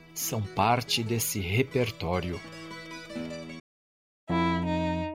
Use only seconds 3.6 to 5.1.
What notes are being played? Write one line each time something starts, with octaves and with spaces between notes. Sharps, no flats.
F2 E4
D#4